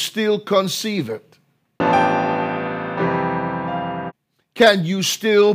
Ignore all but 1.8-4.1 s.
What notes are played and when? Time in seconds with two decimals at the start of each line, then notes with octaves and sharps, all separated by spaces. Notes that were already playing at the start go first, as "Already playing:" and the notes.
Already playing: A1 G2 F3 B3 D4 A5
1.93 G5
2.97 F2 C3 E3 G3
3.68 F5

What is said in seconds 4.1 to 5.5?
Can you still